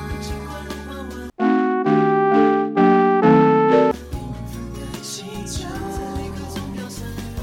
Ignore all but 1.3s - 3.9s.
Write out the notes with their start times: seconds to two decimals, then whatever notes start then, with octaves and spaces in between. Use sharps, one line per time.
1.40 A3 C4 D#4 F#4
1.85 D#3 A3 D4 F#4 G4
2.31 A3 D4 A4
2.76 F#3 A#3 D4 G4
3.22 D#3 F#3 A3 C4 D#4 A4
3.68 C4 F#4 A#4 D5